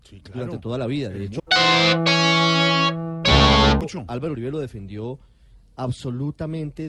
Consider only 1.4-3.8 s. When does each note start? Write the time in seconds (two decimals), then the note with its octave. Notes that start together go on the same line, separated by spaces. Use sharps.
1.52 E3 C5 F#5
2.07 C#5 G#5
3.26 C#2 G#3 A3 C#5